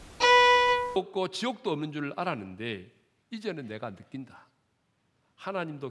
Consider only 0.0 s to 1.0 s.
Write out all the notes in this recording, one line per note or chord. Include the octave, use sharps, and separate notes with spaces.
B4